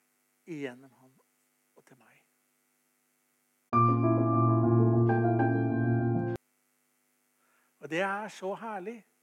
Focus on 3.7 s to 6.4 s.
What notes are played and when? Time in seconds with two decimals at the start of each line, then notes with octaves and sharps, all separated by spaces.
3.72 A#2 D6
3.88 C#4
4.03 E4
4.17 C#4
4.33 A#2
4.48 E4
4.63 A#2
4.79 A3
4.93 A#2
5.08 A3 G5
5.24 E4 F5
5.39 C#4 G5
5.54 A3
5.69 A#2
5.84 A#2
5.99 A#2
6.15 F3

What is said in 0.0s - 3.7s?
igjennom ham og til meg.